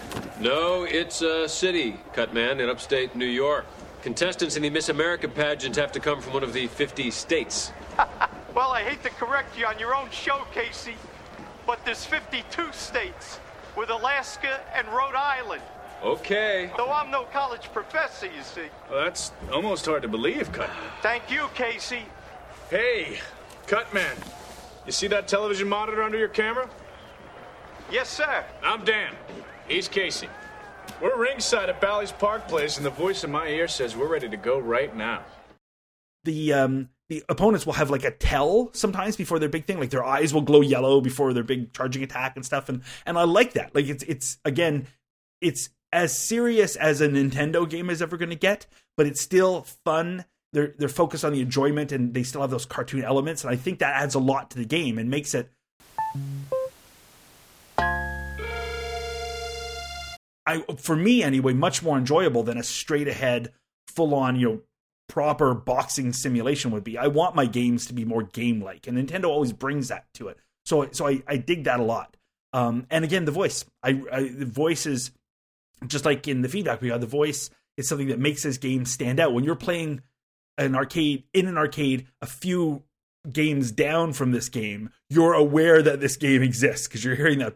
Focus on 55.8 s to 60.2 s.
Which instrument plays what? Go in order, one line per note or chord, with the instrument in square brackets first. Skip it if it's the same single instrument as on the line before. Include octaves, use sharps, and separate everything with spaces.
[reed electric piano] A5
C#3
C5
[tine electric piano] C#2 G#6 [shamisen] F3
[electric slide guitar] A4 A#4 [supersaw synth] F5